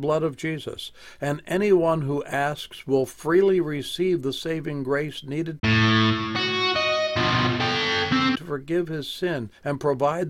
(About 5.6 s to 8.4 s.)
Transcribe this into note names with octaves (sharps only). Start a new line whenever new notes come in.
A2
F#4
D#5
B2 F3
A4 G5
C4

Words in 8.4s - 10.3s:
to forgive his sin and provide